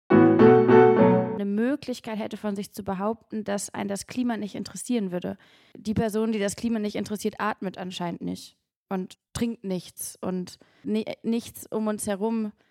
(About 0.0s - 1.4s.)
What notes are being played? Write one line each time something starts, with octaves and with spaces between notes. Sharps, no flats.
A2 E3 B3 F#4
B2 A3 F#4 A4
B2 A3 F#4 A4
B2 F#3 A3